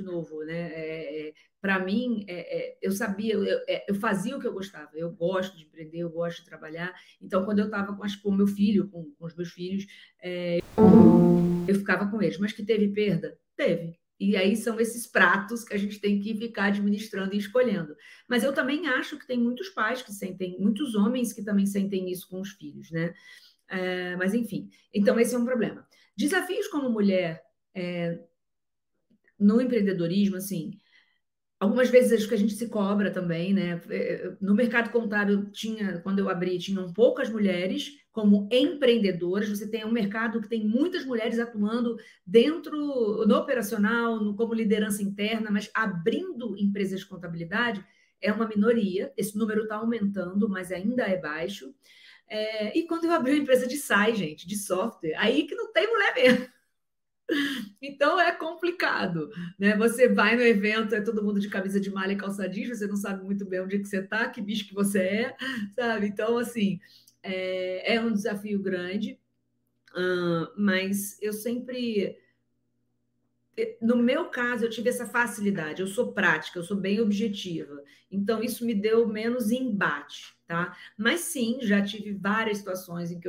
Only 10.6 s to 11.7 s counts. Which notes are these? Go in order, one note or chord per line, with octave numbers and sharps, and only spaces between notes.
A3
F#3
E3
A#3
F3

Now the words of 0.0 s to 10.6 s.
novo, né? É, é, Para mim, é, é, eu sabia, eu, é, eu, fazia o que eu gostava, eu gosto de empreender, eu gosto de trabalhar. Então, quando eu estava com, o meu filho, com, com os meus filhos, é,